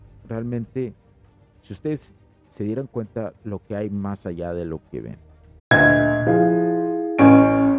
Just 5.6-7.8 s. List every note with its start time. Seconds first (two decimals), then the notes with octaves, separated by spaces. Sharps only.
5.71 D2 A#2 D#5 E5 G#6
6.27 F3 E4 G#4 F5
7.19 A1 C#4 D7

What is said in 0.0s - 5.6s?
realmente, si ustedes se dieran cuenta lo que hay más allá de lo que ven.